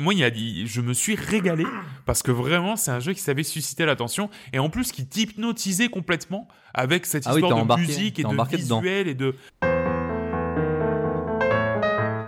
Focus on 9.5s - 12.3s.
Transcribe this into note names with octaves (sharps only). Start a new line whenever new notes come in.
E2 C5
E2
A3
E2
D#3
A3
E2
A3
C5
A2 C#5
G#3
D#5
A2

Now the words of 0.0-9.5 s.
moi, il y a, je me suis régalé parce que vraiment, c'est un jeu qui savait susciter l'attention et en plus qui t'hypnotisait complètement avec cette Ah histoire de embarqué, musique et de embarqué dedans. visuel et de,